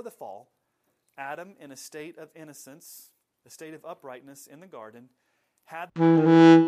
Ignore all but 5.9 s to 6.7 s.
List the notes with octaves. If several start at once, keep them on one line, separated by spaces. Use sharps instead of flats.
E3
D#3
E3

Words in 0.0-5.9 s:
the fall, Adam, in a state of innocence, a state of uprightness in the garden, had